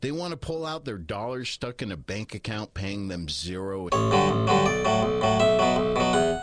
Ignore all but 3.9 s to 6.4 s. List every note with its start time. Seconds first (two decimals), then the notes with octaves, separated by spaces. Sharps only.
3.92 A1 C#5
4.11 G2 D3 F#3
4.29 A1
4.47 G2 D3 F#3
4.66 B1 D5
4.85 A2 F#3
5.03 B1
5.21 A2 F#3
5.40 B1 E5
5.59 B2 F#3
5.76 B1
5.96 B2 F#3
6.13 E2 F#5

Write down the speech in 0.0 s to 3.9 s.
They want to pull out their dollars stuck in a bank account paying them zero